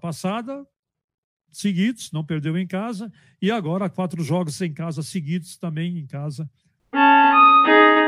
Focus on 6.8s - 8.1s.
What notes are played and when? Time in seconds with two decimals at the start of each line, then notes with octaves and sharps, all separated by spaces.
6.94 C#4 A5
7.33 D#6
7.64 D#4 G#4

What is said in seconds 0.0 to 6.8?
passada seguidos, não perdeu em casa, e agora quatro jogos em casa seguidos também em casa.